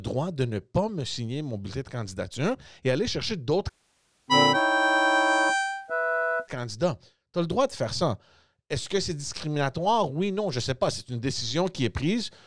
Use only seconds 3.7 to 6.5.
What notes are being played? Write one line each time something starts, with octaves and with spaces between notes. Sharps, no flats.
A#2 D3 C4 B5
D#4 E4 C#5 G5
B4 E5